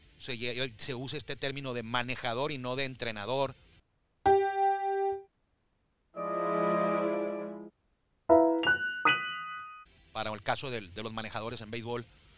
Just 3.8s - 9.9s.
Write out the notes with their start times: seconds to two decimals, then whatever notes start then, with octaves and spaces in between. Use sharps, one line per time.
4.26 G4
6.17 F3 G#3 E4 D5 D#5
8.29 E4 B4 E5 F5 A#5
8.63 F#6 F7
9.05 D#6 F#6 B6 D#7 F7 F#7